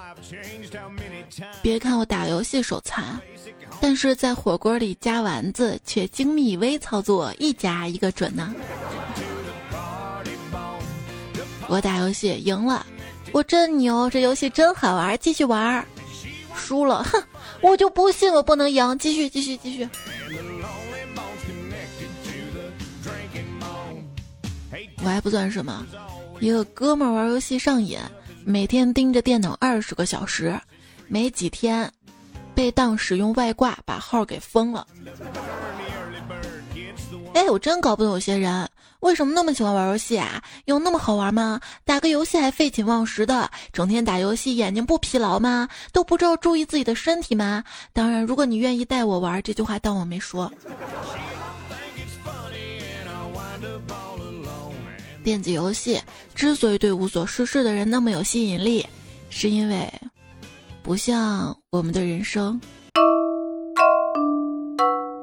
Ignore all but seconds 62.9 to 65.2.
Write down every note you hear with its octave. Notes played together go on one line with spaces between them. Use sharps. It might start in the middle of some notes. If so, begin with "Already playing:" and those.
E4 D#5 E5 C#6 D6
D#5 E5 F#5 C6 C#6 F6
D4
B4 F#5 C#6 E6